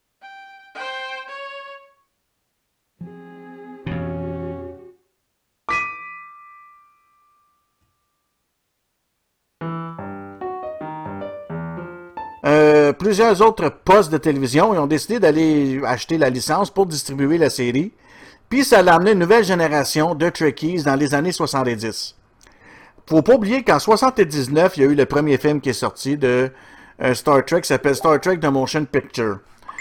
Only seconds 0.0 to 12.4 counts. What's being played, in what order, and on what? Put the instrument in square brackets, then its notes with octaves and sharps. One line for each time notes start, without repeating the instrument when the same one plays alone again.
[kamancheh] G5
C5 G5
C#5
[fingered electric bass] F3 [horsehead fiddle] C4 G#4
[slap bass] F2 B2 [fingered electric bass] E3 [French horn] C#4 [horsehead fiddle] F#4 G4
[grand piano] D6 B6 D#7
[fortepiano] E3
G2
F#4
D#5
D#3
G2
D5
E2
F3
A5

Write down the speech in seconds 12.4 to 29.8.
plusieurs autres postes de télévision, ils ont décidé d'aller acheter la licence pour distribuer la série. Puis ça a amené une nouvelle génération de Trekkies dans les années 70. Faut pas oublier qu'en 79, il y a eu le premier film qui est sorti de euh, Star Trek, qui s'appelle Star Trek The Motion Picture.